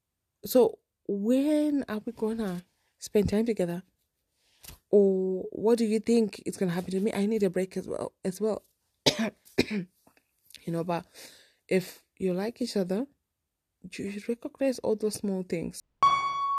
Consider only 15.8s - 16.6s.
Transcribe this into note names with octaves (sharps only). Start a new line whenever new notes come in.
C#6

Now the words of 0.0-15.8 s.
So when are we gonna spend time together? Or what do you think is gonna happen to me? I need a break as well as well. You know but if you like each other you should recognize all those small things.